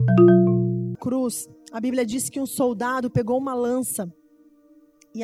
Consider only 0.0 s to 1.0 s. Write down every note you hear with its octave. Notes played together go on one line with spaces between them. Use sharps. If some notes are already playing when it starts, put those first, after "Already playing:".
Already playing: B2
F#3
F4
F#3
B2